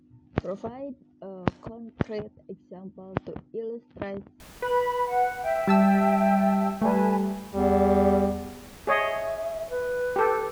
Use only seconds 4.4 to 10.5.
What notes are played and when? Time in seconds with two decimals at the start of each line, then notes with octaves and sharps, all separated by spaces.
4.62 B4 B5
5.08 F#5
5.43 E5 G5
5.67 G3 A5 E6
6.82 G3 A3 B4 G#5 A5
7.54 E2 G3
8.87 G#4 C#5 D#5 E5
9.70 B4
10.16 G4 A4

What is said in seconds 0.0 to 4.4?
provide a concrete example to illustrate